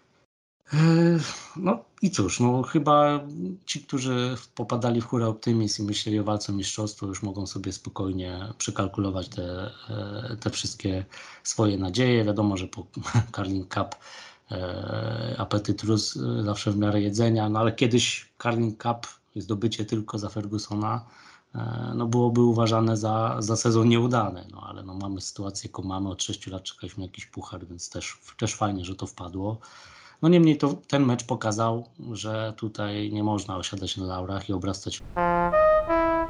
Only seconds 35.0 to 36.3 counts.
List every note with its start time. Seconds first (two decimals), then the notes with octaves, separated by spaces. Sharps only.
35.17 F3
35.53 D#5
35.89 E4